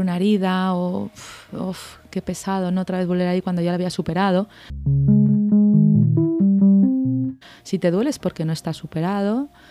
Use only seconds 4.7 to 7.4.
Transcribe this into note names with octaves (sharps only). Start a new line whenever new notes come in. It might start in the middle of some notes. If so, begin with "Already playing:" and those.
Already playing: C#2
C#3
G#3
G#3
G#3
D#3
A#2
E4
G3
G3
C4
B2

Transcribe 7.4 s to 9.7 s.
Si te duele es porque no está superado